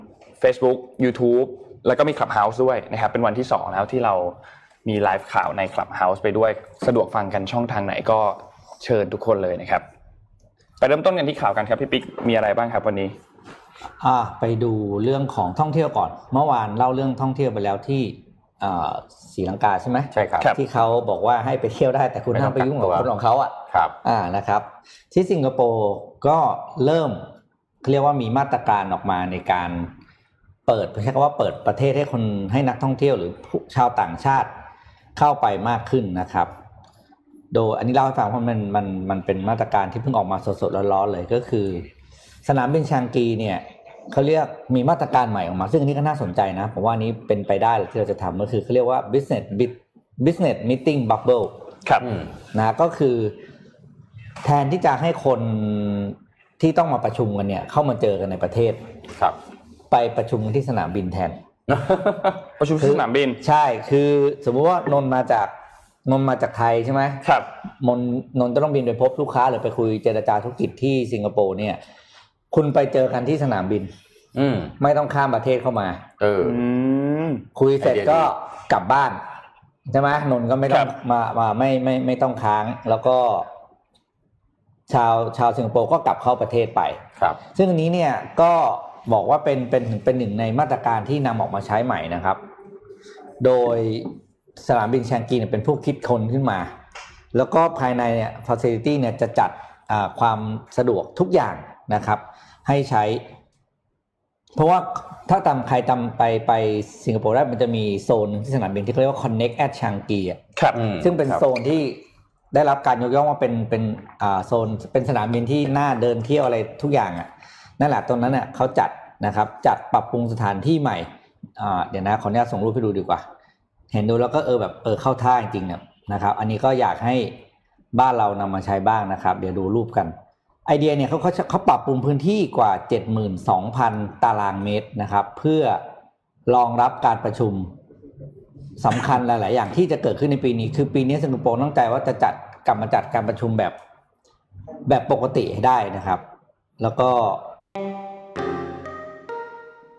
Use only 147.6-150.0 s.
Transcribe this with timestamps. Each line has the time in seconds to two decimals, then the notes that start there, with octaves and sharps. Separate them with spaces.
147.75 G3
148.36 F2 C#3 G4
148.86 D#5
149.29 A#4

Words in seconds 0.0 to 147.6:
Facebook YouTube แล้วก็มี Clubhouse ด้วยนะครับ เป็นวันที่ 2 แล้วที่เรา มีไลฟ์ข่าวใน Clubhouse ไปด้วย สะดวกฟังกันช่องทางไหนก็เชิญทุกคนเลยนะครับไปเริ่มต้นกันที่ข่าวกันครับพี่ปิ๊กมีอะไรบ้างครับวันนี้อ่าไปดูเรื่องของท่องเที่ยวก่อน เมื่อวานเล่าเรื่องท่องเที่ยวไปแล้วที่อ่าศรีลังกาใช่ไหมใช่ครับ ที่เขาบอกว่าให้ไปเที่ยวได้แต่คุณไม่ต้ห้าอมงไปยุ่งกับกักตัวคนของเขาอะครับอ่านะครับที่สิงคโปร์ก็เริ่มเรียกว่ามีมาตรการออกมาในการเปิดใช้คำว่าเปิดประเทศให้คนให้นักท่องเที่ยวหรือผู้ชาวต่างชาติเข้าไปมากขึ้นนะครับโดยอันนี้เล่าให้ฟังเพราะมันมันมันเป็นมาตรการที่เพิ่งออกมาสดๆร้อนๆเลยก็คือสนามบินชางกีเนี่ย เขาเรียกมีมาตรการใหม่ออกมา ซึ่งอันนี้ก็น่าสนใจนะผมว่าอันนี้เป็นไปได้เลยที่เราจะทำก็คือเขาเรียกว่า business bit- business meeting bubble ครับอืมนะก็คือแทนที่จะให้คนที่ต้องมาประชุมกันเนี่ย เข้ามาเจอกันในประเทศครับไปประชุมกันที่สนามบินแทนประชุมที่สนามบิน ใช่ คือสมมุติว่านนท์มาจากนนท์มาจากไทยใช่ไหมครับมนนนท์ต้องบินไปพบลูกค้าหรือไปคุยเจรจาธุรกิจที่สิงคโปร์เนี่ยคุณไปเจอกันที่สนามบินอืมไม่ต้องข้ามประเทศเข้ามาเอออืมคุยเสร็จไอเดียก็ดีกลับบ้านใช่ไหมนนท์ก็ไม่ต้อครับมามาไม่ไม่ไม่ต้องค้าง แล้วก็ชาวชาวสิงคโปร์ก็กลับเข้าประเทศไปครับ ซึ่งอันนี้เนี่ยก็บอกว่าเป็นเป็นเป็นหนึ่งในมาตรการที่นำออกมาใช้ใหม่นะครับโดยสนามบินแชงกีเนี่ยเป็นผู้คิดค้นขึ้นมา แล้วก็ภายในเนี่ยฟ a ซิลิตี้เนี่ยจะจัด อ่าความสะดวกทุกอย่างนะครับให้ใช้เพราะว่าถ้าตามใครตามไปไป สิงคโปร์ได้มันจะมีโซนที่สนามบินที่เขาเรียกว่า Connect at Changi อะครับอืมซึ่งเป็นครับโซนที่ ได้รับการยกย่องว่าเป็นเป็นอ่าโซนเป็นสนามบินที่น่าเดินเที่ยวอะไรทุกอย่างอะนั่นแหละตรงนั้นเน่ะเขาจัดนะครับจัดปรับปรุงสถานที่ใหม่เดี๋ยวนะขออนุญาตส่งรูปให้ดูดีกว่าเห็นดูแล้วก็เออแบบเออเข้าท่าจริงๆเนี่ยนะครับ อันนี้ก็อยากให้บ้านเรานำมาใช้บ้างนะครับ เดี๋ยวดูรูปกันไอเดียเนี่ยเขาเขาเขาปรับปรุงพื้นที่กว่า 72,000 ตารางเมตรนะครับ เพื่อ รองรับการประชุมสำคัญหลาย ๆ อย่างที่จะเกิดขึ้นในปีนี้ คือปีนี้สิงคโปร์ตั้งใจว่าจะจัดกลับมาจัดการประชุมแบบแบบปกติให้ได้นะครับแล้วก็